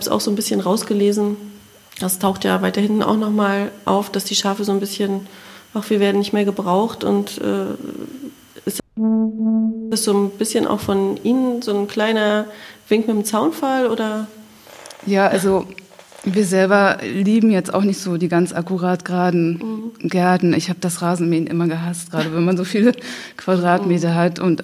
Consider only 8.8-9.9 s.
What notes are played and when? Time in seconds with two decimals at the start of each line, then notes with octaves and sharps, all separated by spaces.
8.98 A3
9.40 A3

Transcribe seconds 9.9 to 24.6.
das so ein bisschen auch von Ihnen so ein kleiner Wink mit dem Zaunfall oder? Ja, also wir selber lieben jetzt auch nicht so die ganz akkurat geraden mhm. Gärten. Ich habe das Rasenmähen immer gehasst, gerade wenn man so viele Quadratmeter mhm. hat. Und